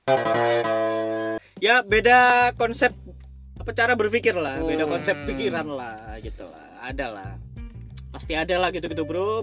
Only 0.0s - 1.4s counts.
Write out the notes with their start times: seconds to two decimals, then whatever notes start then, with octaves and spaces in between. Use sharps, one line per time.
0.08 C3
0.17 A#2
0.25 A2
0.34 A#2
0.64 A2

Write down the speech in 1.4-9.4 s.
ya beda konsep apa cara berpikir lah. Beda konsep pikiran lah gitu lah. Ada lah. Pasti ada lah gitu gitu bro.